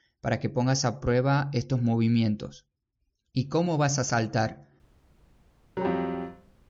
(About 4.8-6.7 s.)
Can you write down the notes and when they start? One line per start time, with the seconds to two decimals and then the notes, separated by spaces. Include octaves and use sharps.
5.77 F#3
5.81 G3
5.85 F2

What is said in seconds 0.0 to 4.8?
para que pongas a prueba estos movimientos. ¿Y cómo vas a saltar?